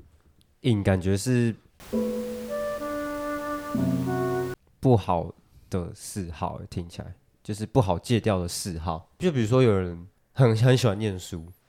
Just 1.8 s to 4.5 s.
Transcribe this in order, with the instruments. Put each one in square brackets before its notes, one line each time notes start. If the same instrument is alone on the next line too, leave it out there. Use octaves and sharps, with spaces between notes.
[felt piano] A3 B4
[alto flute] D5
D4
[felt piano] F#2 C3
[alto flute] F#4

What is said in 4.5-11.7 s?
不好的嗜好，听起来就是不好戒掉的嗜好。就比如说有人很很喜欢念书，